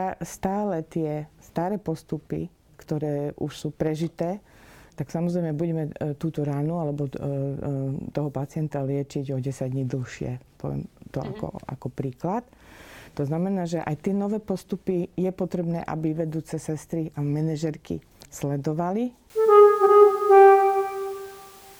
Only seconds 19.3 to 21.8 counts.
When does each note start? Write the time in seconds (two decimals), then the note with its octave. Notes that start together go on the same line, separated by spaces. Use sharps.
19.36 A4
19.47 G#4
19.81 G4
19.88 G#4
20.28 G4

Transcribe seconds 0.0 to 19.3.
stále tie staré postupy, ktoré už sú prežité, tak samozrejme budeme e, túto ránu alebo e, e, toho pacienta liečiť o 10 dní dlhšie. Poviem to mm-hmm. ako, ako príklad. To znamená, že aj tie nové postupy je potrebné, aby vedúce sestry a manažerky sledovali,